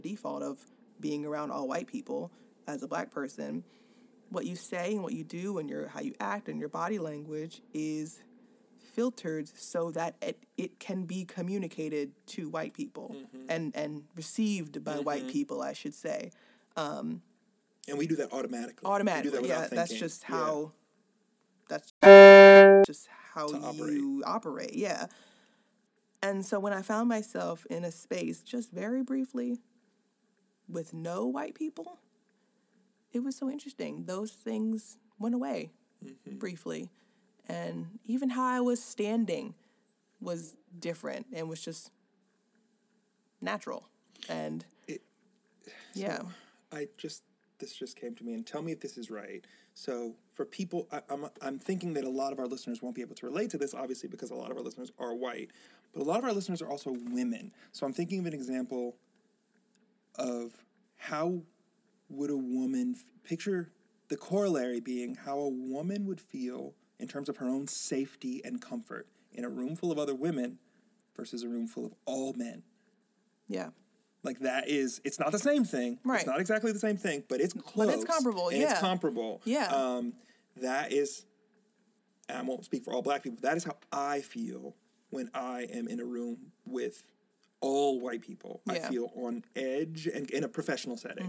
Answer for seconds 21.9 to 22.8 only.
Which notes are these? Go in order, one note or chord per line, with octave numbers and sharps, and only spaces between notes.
G3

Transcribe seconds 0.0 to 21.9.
default of being around all white people as a black person. what you say and what you do and your how you act and your body language is filtered so that it, it can be communicated to white people and and received by white people I should say Um, And we do that automatically. Automatically that yeah without that's thinking. just how that's